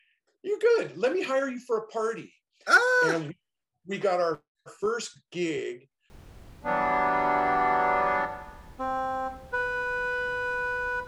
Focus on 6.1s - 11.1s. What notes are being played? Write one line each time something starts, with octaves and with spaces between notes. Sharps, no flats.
E3 F#3 G3 B3 D4
C4
B4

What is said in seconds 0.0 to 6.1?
You're good. Let me hire you for a party. Ah. And we got our first gig,